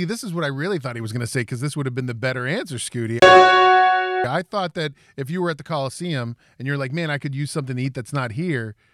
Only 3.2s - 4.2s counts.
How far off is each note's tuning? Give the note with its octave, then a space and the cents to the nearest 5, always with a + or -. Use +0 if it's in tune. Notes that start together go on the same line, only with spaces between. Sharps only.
F#4 +0 C#5 +0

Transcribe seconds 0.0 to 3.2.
This is what I really thought he was going to say because this would have been the better answer, Scooty.